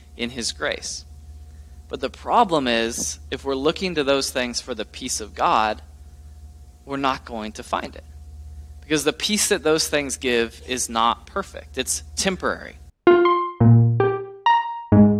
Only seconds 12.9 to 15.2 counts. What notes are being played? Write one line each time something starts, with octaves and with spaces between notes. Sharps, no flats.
F4
C6
A#2
G4
A#5
G#2